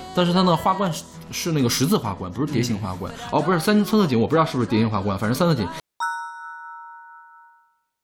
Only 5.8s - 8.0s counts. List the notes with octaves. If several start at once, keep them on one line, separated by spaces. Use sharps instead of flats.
A#5 E6 F#6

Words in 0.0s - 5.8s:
但是它的花冠是是那个十字花冠，不是蝶形花冠。哦，不是三三色堇，我不知道是不是蝶形花冠，反正三色堇